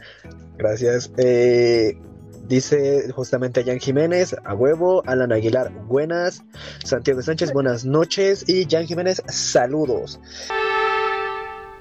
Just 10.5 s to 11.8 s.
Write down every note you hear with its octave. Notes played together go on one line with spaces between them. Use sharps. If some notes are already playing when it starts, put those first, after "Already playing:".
Already playing: G4 A4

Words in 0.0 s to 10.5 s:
Gracias. Eh, dice justamente Jan Jiménez, a huevo, Alan Aguilar, buenas, Santiago Sánchez, buenas noches y Jan Jiménez, saludos.